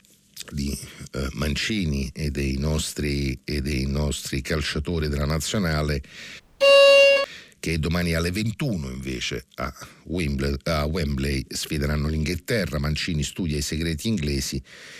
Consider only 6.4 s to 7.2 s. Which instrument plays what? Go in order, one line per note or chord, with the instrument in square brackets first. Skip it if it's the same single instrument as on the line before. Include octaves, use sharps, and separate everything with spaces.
[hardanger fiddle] C#5